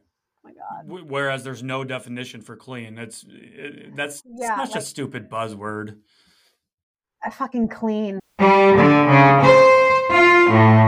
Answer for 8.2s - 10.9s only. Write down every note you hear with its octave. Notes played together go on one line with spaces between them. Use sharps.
G3
D3
C#3
C5
F4
A2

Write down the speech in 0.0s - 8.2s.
oh my god." Whereas there's no definition for clean. It's it, that's Yeah, such a stupid buzzword. I fucking clean.